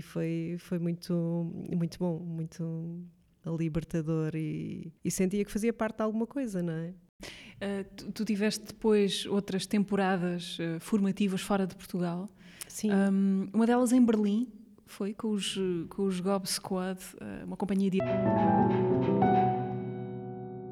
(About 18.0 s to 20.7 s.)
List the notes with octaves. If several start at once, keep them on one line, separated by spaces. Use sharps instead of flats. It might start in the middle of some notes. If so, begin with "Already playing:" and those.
Already playing: B2 E5
G3
A2 A5
G#5
E3 G3 G5
B2
F#3
C3
E3 G3
B2 F#5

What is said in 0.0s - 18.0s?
foi, foi muito, muito bom, muito libertador. E, e sentia que fazia parte de alguma coisa, não é? Uh, tu, tu, tiveste depois outras temporadas uh, formativas fora de Portugal. Sim. Um, uma delas em Berlim, foi com os, com os Gob Squad, uh, uma companhia de